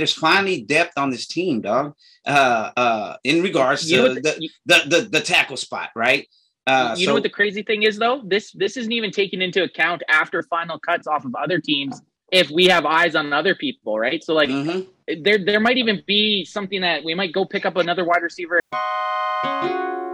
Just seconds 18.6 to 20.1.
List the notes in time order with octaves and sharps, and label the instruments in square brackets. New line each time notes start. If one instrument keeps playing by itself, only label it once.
[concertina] D#5 F#5 C6 [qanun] C#6
[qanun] C#4 C#5
F4 F#4 G#4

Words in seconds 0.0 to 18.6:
There's finally depth on this team, dog. Uh, uh, in regards You to what the, the, the the tackle spot, right? Uh, you so, know what the crazy thing is though? This this isn't even taken into account after final cuts off of other teams if we have eyes on other people, right? So like Mhm. there there might even be something that we might go pick up another wide receiver